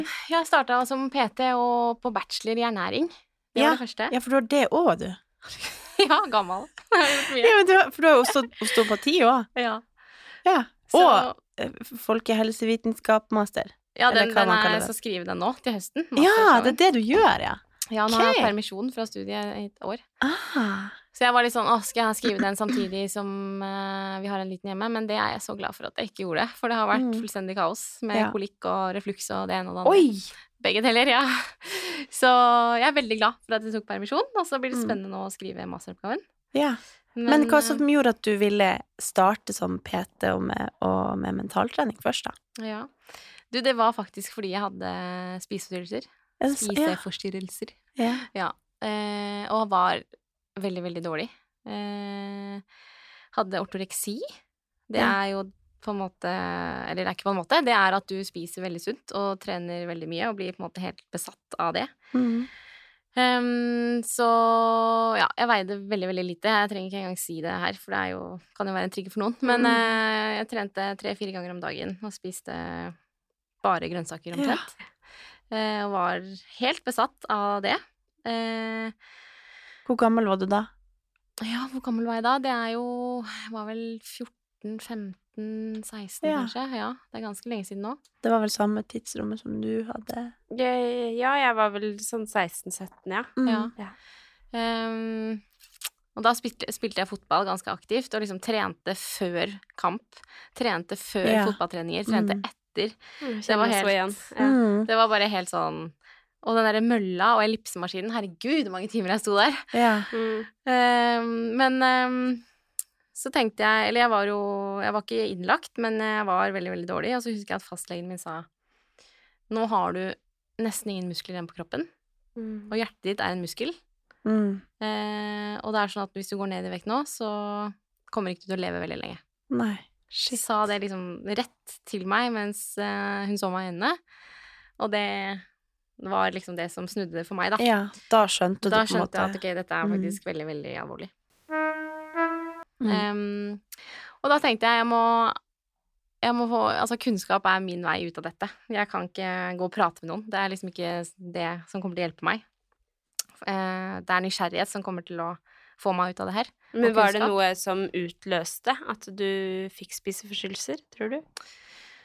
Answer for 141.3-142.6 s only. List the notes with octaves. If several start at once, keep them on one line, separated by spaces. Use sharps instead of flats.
D#4
E4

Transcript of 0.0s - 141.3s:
Eh, Jeg starta som PT og på bachelor i ernæring. Det Ja, var det første. Ja, for du har det òg, du. Ja, gammel. Ja, men du for du har jo osteopati òg. Ja. Ja. Og så... folkehelsevitenskap master. ja, den, den er, jeg skal skrive den nå, til høsten. Ja, det er det du gjør, ja. Ja, nå har jeg permisjon fra studiet i et år. Ah. Så jeg var litt sånn, å, skal jeg skrive den samtidig som uh, vi har en liten hjemme? Men det er jeg så glad for at jeg ikke gjorde, for det har vært Mm. fullstendig kaos med Ja. kolikk og refluks og det ene og det andre. Oi! Begge deler, ja. Så jeg er veldig glad for at jeg tok permisjon, og så blir det Mm. spennende nå å skrive masteroppgaven. Ja. Men, hva eh, som gjorde at du ville starte som PT og med, og med mentaltrening først, da? Ja. Du, det var faktisk fordi jeg hadde spiseforstyrrelser. Er Spiseforstyrrelser. Ja. Ja. Eh, og var veldig, veldig dårlig. Eh, hadde ortoreksi. Det er jo på en måte Eller det er ikke på en måte. Det er at du spiser veldig sunt og trener veldig mye og blir på en måte helt besatt av det. Mm. Um, så ja, jeg veide veldig, veldig lite. Jeg trenger ikke engang si det her, for det jo, kan jo være en trigger for noen. Men Mm. uh, jeg trente tre-fire ganger om dagen og spiste bare grønnsaker omtrent. Eh, og var helt besatt av det. Uh, Hvor gammel var du da? ja, hvor gammel var jeg da? Det er jo Jeg var vel 14-15-16, Ja. kanskje. Ja, det er ganske lenge siden nå. Det var vel samme tidsrommet som du hadde? Ja, jeg var vel sånn 16-17, ja. Mm. Ja. Ja. Ehm, og da spilte, spilte jeg fotball ganske aktivt, og liksom trente før kamp. Trente før Ja. fotballtreninger, trente Mm. etter. Det var helt- Ja. Mm. Det var bare helt sånn Og den derre mølla og ellipsemaskinen, herregud, hvor mange timer jeg sto der. Ja. Mm. Ehm, men ehm, så tenkte jeg Eller jeg var jo Jeg var ikke innlagt, men jeg var veldig, veldig dårlig. Og så husker jeg at fastlegen min sa Nå har du nesten ingen muskler igjen på kroppen, Mm. og hjertet ditt er en muskel. Mm. Eh, og det er sånn at hvis du går ned i vekt nå, så kommer ikke du til å leve veldig lenge. Nei. Shit. sa det liksom rett til meg mens eh, hun så meg i øynene, og det var liksom det som snudde det for meg, da. Ja, da skjønte du da på en måte. Da skjønte jeg at ok, dette er Mm. faktisk veldig, veldig alvorlig.